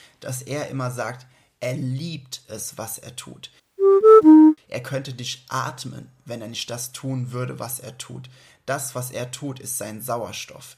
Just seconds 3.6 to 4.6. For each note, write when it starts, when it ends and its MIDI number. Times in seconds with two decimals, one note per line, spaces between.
3.80 4.01 67
4.02 4.18 69
4.24 4.48 63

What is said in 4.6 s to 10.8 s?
Er könnte nicht atmen, wenn er nicht das tun würde, was er tut. Das, was er tut, ist sein Sauerstoff.